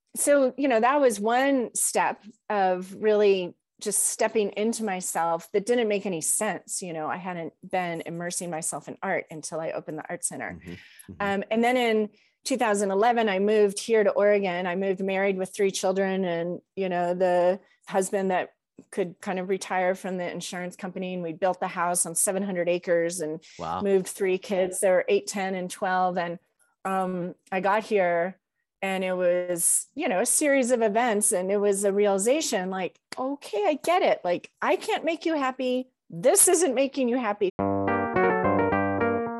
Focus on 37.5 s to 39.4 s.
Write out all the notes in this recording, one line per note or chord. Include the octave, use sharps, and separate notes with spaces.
G2
A#3 G4
F#3 F#4
A#4
A4
G2 C5
A#4
G2 G4
A#3 A#4